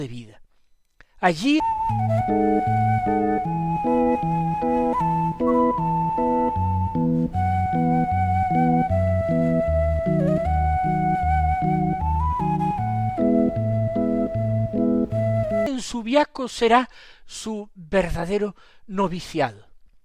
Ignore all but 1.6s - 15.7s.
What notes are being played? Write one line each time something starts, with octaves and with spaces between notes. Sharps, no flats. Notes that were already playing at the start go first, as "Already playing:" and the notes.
Already playing: A5
A2 G#5
F#5
E5
F#5
G#3 D#4 A4
A2
G#3 D#4 A4
E3 G#5
B3 E4 B4
E3
B3 E4 B4
B5
E3 A5
B3 E4 B4
C#6
B5
E3 A5
B3 E4 B4
F#2
E3 B3
F#2 F#5
E3 B3
F#2
E3 B3
F#2 E5
E3 B3
D#2
D#3 F#3
C#5
D#5
E5
D#2 F#5
D#3 F#3
D#2
D#3 F#3
D#2 A5
B5
D#3 F#3 G#5
G#5
A2 F#5
G#3 B3 E4 E5
A2
G#3 B3 E4
A2
G#3 B3 E4
A2 E5
D#5
G#3 E5